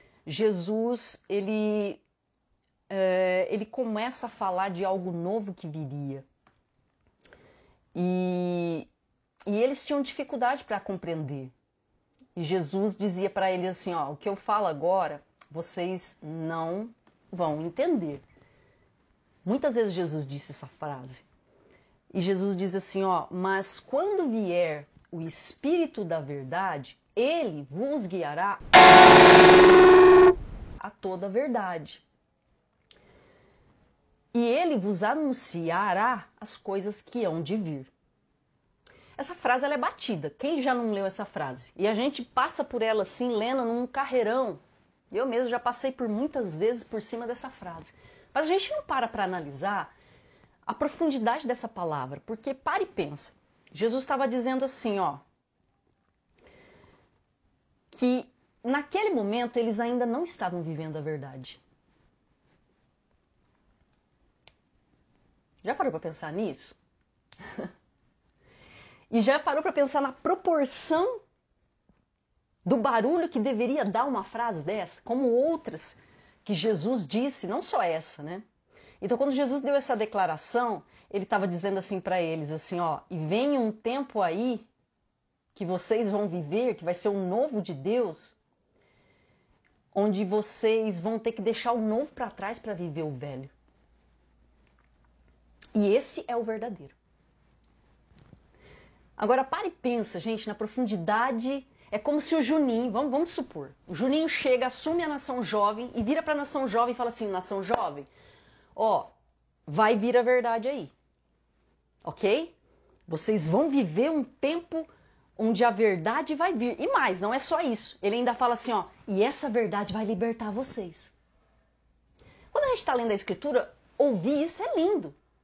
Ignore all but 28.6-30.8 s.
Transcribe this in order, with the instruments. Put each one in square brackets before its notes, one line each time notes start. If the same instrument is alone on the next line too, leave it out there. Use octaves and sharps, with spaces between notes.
[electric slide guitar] F4 F#4 A4 C#5 F5 F#5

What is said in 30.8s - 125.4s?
a toda a verdade. E ele vos anunciará as coisas que hão de vir. Essa frase ela é batida. Quem já não leu essa frase? E a gente passa por ela assim, lendo num carreirão. Eu mesmo já passei por muitas vezes por cima dessa frase. Mas a gente não para para analisar a profundidade dessa palavra, porque para e pensa. Jesus estava dizendo assim, ó, que naquele momento eles ainda não estavam vivendo a verdade. Já parou para pensar nisso? e já parou para pensar na proporção do barulho que deveria dar uma frase dessa, como outras que Jesus disse, não só essa, né? Então, quando Jesus deu essa declaração, ele estava dizendo assim para eles, assim, ó, e vem um tempo aí que vocês vão viver, que vai ser um novo de Deus, onde vocês vão ter que deixar o novo para trás para viver o velho. E esse é o verdadeiro. Agora pare e pensa, gente, na profundidade. É como se o Juninho, vamos, vamos supor, o Juninho chega, assume a nação jovem e vira para a nação jovem e fala assim: nação jovem, ó, vai vir a verdade aí. Ok? Vocês vão viver um tempo onde a verdade vai vir. E mais, não é só isso. Ele ainda fala assim, ó, e essa verdade vai libertar vocês. Quando a gente está lendo a escritura, ouvir isso é lindo.